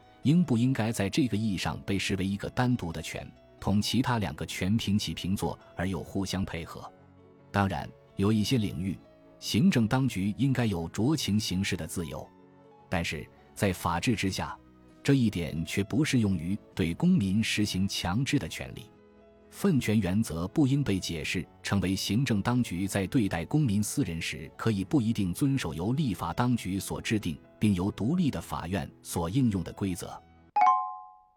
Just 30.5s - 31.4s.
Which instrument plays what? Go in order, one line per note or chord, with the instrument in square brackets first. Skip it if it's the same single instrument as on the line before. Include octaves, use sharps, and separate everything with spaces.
[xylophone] G#5
F#5
C6